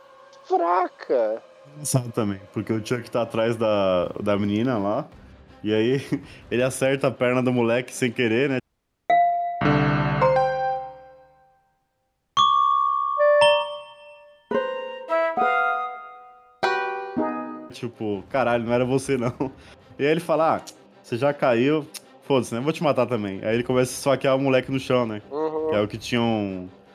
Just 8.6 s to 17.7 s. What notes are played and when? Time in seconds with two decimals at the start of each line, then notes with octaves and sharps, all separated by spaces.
9.10 F5
9.61 C2 D3
10.22 C5 A#5 C6
10.36 G5
12.37 C#6 D6
13.19 D5
13.41 A#5 G7
14.51 B4 C5 A#5
15.09 E4 E5
15.37 B4 F5 F#5 D#6
16.63 F#4 G4 B4
17.17 B3 D#4 G#4